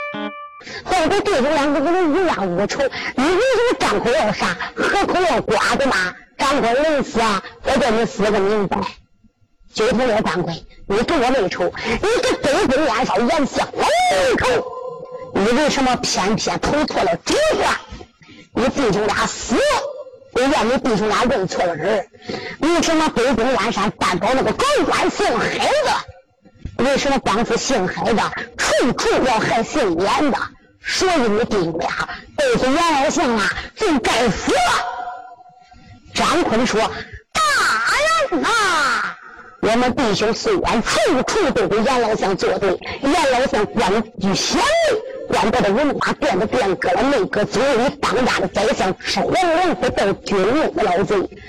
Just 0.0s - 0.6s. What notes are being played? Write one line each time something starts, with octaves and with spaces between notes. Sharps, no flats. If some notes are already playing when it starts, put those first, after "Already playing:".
Already playing: D5
G#3 D4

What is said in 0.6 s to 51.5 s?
后头弟兄两个跟你无冤无仇，你为什么张口要杀，何口要刮的吗？张坤临死啊，我叫你死个明白。九头鸟张坤，你跟我没仇，你给北宫烟少严相没仇，你为什么偏偏投错了主啊？你弟兄俩死，我怨你弟兄俩认错了人。为什么北宫烟山担保那个高官姓海的？为什么当初姓海的处处要害姓严的？所以你弟兄俩都是阎老相啊，就该死。张坤说：“大人呐！”我们弟兄虽然处处都给阎老相作对，阎老相官居显位，官得的文化变得变革了，内阁总理当家的宰相，收王王不到军用的老贼，